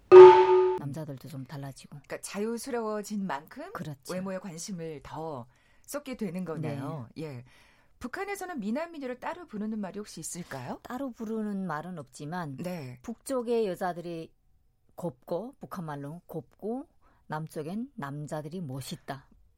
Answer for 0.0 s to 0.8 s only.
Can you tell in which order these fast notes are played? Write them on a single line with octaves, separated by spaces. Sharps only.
F#4 A#5 A5